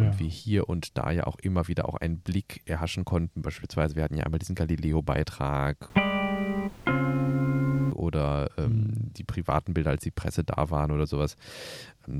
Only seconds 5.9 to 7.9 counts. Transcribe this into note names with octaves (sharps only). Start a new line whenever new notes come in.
G3 G#3 G4 D5
C#3 C4 F4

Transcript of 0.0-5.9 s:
und wir hier und da ja auch immer wieder auch einen Blick erhaschen konnten. Beispielsweise, wir hatten ja einmal diesen Galileo-Beitrag